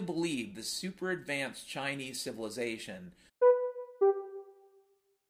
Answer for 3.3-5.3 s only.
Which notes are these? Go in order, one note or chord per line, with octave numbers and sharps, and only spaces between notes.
B4
G4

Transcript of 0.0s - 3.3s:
believe the super advanced Chinese civilization